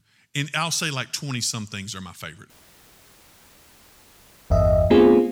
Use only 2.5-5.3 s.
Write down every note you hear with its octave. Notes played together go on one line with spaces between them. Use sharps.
G1 E2 D#5 E5
A3 B3 C4 D4 F4 G#4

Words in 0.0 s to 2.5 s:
and I'll say like 20 some things are my favorite.